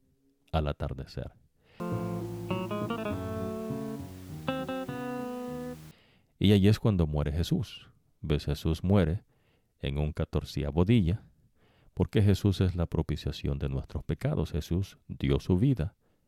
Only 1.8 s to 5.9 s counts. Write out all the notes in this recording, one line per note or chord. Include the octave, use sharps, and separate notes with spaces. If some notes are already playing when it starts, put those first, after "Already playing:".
Already playing: F3 A3
A1
F3
A2 F#3
G#3
A1
A#3
A3
G#3
F#2 A3
F#3
C#3
F#2
D#2
C4
F#3
C4
C#3 B3
A3
D#2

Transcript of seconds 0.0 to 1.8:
al atardecer.